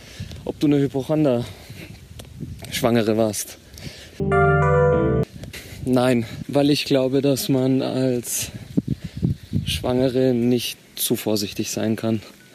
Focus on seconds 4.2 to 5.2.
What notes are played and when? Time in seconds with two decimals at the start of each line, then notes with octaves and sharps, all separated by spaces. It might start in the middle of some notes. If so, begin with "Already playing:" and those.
Already playing: E2 D3 G3
4.32 D5 F5
4.62 B4 D5
4.92 D2 C3 E3 A3